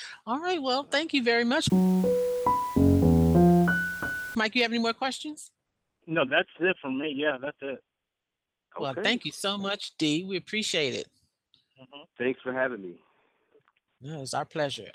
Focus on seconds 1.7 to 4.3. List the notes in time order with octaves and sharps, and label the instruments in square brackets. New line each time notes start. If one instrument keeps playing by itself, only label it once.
[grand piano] F#3
B4
B5
F#1
E2
F3
F#6
F#6